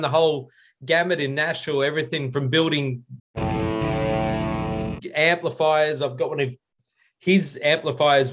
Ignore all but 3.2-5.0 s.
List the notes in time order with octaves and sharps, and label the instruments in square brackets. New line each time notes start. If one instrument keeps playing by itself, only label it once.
[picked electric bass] F#1 B1 F2 [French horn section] A2
[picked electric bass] F1 B1 D3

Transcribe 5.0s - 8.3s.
amplifiers. I've got one of his amplifiers